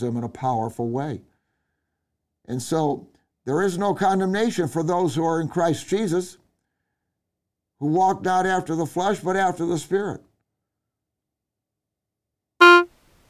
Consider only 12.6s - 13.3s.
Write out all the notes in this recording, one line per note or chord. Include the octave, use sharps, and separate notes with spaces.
F4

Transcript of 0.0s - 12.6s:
them in a powerful way. And so there is no condemnation for those who are in Christ Jesus, who walk not after the flesh, but after the Spirit.